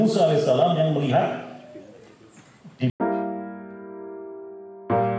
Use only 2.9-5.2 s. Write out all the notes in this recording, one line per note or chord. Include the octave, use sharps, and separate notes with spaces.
G3 A#3 E4 A#4
A#2 G3 A#3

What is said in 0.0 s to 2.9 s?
Musa alaihissalam yang melihat di